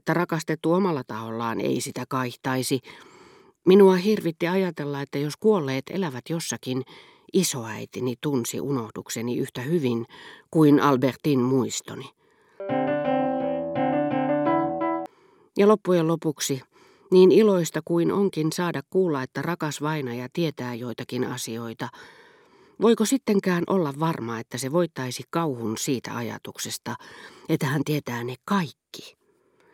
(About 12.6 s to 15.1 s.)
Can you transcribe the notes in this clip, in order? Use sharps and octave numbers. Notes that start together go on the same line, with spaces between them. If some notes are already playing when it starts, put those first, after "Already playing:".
Already playing: G3
D3 C4
D4
E2 C4
E2
D3 C4
D4
D3 C4
D4
E2 E4
E2 E4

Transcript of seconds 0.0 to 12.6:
että rakastettu omalla tahollaan ei sitä kaihtaisi, minua hirvitti ajatella, että jos kuolleet elävät jossakin, isoäitini tunsi unohdukseni yhtä hyvin kuin Albertin muistoni.